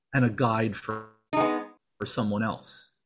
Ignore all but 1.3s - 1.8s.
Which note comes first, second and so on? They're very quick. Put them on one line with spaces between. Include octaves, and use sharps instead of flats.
D#4 G#3 B3